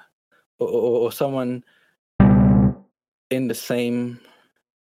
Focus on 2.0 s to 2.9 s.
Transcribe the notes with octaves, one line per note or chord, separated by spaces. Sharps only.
C#2 B2 G3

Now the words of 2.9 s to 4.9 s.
in the same